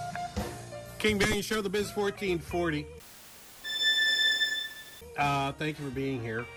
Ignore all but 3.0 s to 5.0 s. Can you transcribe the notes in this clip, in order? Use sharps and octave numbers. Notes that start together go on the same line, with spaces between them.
A6